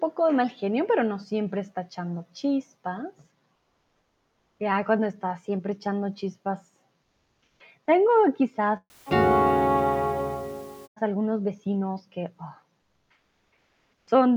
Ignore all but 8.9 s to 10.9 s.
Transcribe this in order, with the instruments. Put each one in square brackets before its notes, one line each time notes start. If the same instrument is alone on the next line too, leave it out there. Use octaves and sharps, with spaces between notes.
[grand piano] D#2 G#2 A3 [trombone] C#3 [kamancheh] C#4 [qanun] F#4 F5